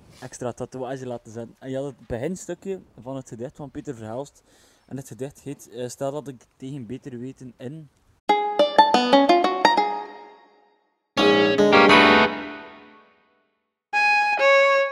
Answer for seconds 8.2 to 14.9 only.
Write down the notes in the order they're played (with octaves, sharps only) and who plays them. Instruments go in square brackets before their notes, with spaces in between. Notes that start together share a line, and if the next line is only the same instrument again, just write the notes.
[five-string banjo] G#4
D5
A5
B3
C#4
F4
F#4
A#5
G#4
[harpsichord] A#1 C#5 [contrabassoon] G#2 [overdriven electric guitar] C#4
[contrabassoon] D3 [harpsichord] G#3
[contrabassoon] G2 [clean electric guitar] A#3 C#4 [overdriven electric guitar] G4
[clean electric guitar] A3 D#4 F#4 [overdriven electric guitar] G#4 B4 [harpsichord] G5 B5
[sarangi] G#5
C#5